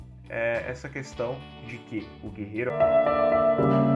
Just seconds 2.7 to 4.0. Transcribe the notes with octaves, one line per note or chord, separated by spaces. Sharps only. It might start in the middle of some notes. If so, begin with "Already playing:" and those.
Already playing: D3 A#3 D5 E5
E5
D5
E5
C#3 G3 A#3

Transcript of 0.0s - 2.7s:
é essa questão de que o guerreiro